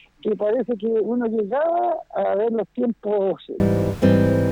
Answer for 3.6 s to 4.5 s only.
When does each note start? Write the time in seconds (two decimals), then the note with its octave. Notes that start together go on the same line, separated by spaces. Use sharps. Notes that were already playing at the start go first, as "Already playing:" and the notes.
Already playing: G#2 E3 G3 C4
4.02 G#2 E3 G3 C4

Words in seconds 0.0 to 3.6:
que parece que uno llegaba a ver los tiempos